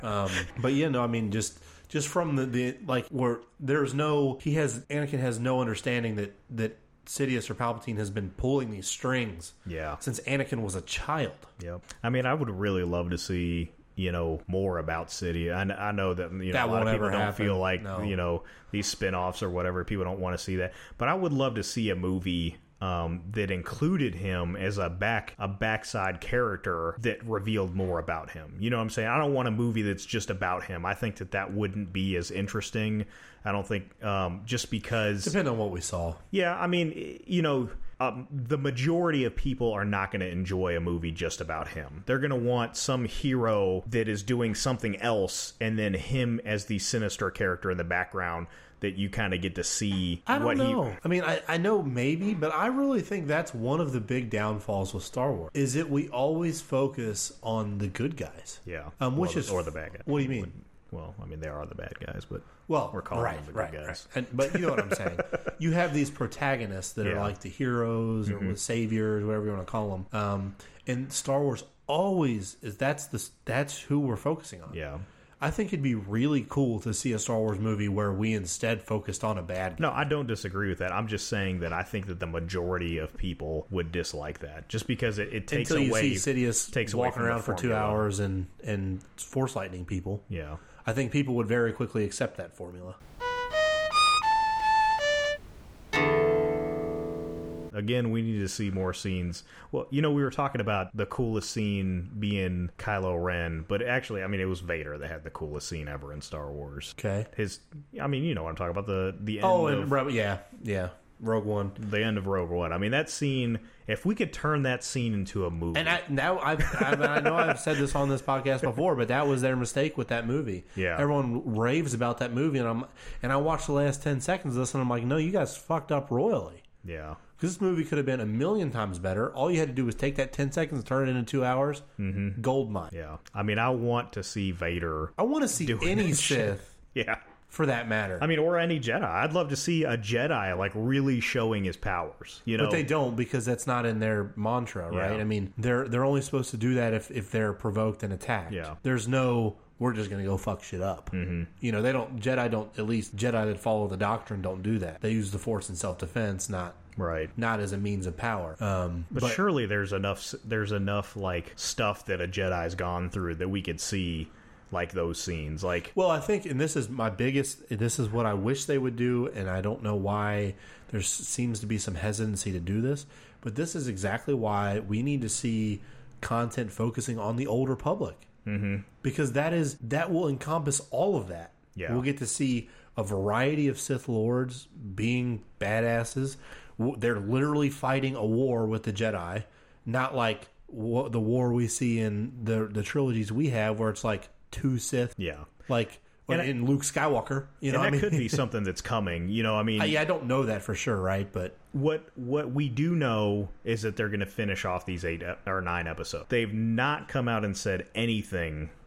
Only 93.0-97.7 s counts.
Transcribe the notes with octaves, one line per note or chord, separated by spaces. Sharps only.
B4
D#5
D#6
A5
A5
D5
E2 D3 A4